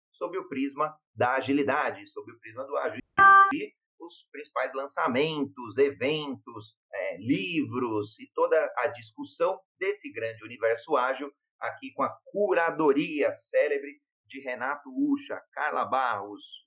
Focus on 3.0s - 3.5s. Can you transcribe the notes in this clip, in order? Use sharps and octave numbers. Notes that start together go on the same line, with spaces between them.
G4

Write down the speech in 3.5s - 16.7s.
E os principais lançamentos, eventos, é, livros e toda a discussão desse grande universo ágil, aqui com a curadoria célebre de Renato Ucha, Carla Barros,